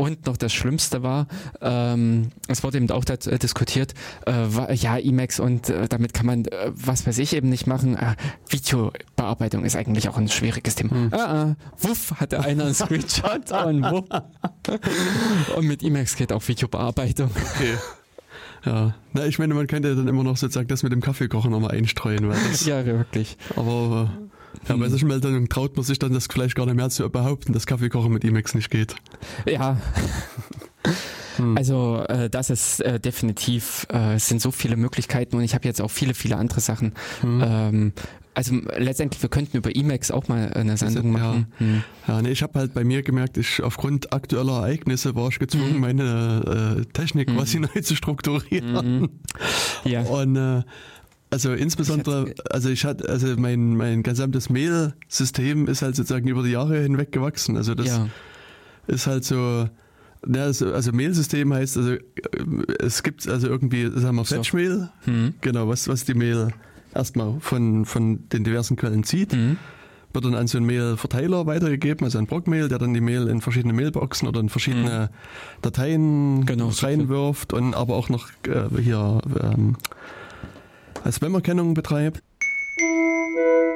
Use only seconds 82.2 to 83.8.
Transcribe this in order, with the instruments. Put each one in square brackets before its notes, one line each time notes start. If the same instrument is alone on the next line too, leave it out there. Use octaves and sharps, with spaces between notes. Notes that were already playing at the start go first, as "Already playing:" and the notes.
[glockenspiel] C#7
[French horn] E4 [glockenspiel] C7
[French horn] E4 [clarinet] B4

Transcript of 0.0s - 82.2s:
Und noch das Schlimmste war, ähm, es wurde eben auch äh, diskutiert, äh, wa- ja, Emacs und äh, damit kann man, äh, was weiß ich, eben nicht machen. Äh, Videobearbeitung ist eigentlich auch ein schwieriges Thema. Hm. Ah, ah, wuff, hatte einer einen Screenshot und wuff. Und mit Emacs geht auch Videobearbeitung. Okay. Ja, na, ich meine, man könnte dann immer noch sozusagen das mit dem Kaffeekochen nochmal einstreuen, weil das, Ja, wirklich. aber äh, ja, bei solchen Meldungen traut man sich dann das vielleicht gar nicht mehr zu behaupten, dass Kaffeekochen mit Emacs nicht geht. Ja. Hm. Also äh, das ist äh, definitiv, äh, es sind so viele Möglichkeiten und ich habe jetzt auch viele, viele andere Sachen. Hm. Ähm, also letztendlich, wir könnten über Emacs auch mal eine Sendung ja. machen. Hm. Ja, nee, ich habe halt bei mir gemerkt, ich aufgrund aktueller Ereignisse war ich gezwungen, Mhm. meine äh, Technik Mhm. quasi neu zu strukturieren. Mhm. Ja. Und äh, also insbesondere, also ich hatte, also mein, mein gesamtes Mail-System ist halt sozusagen über die Jahre hinweg gewachsen. Also das ja. ist halt so, ja, also, also Mail-System heißt, also äh, es gibt also irgendwie, sagen wir, So. Fetch-Mail, Hm. genau, was, was die Mail erstmal von, von den diversen Quellen zieht, Hm. wird dann an so einen Mail-Verteiler weitergegeben, also an Brock-Mail, der dann die Mail in verschiedene Mailboxen oder in verschiedene Dateien Genau, reinwirft und aber auch noch äh, hier ähm, Spam-Erkennung betreibt.